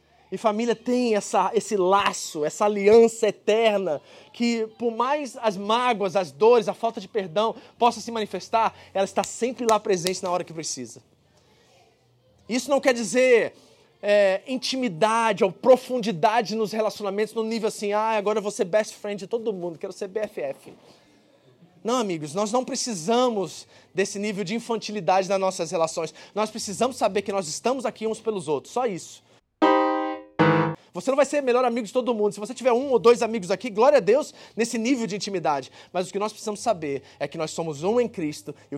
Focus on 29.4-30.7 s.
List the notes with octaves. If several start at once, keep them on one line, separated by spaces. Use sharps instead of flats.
D#4 G4 C5 B5
G#2 D#3 E3 B4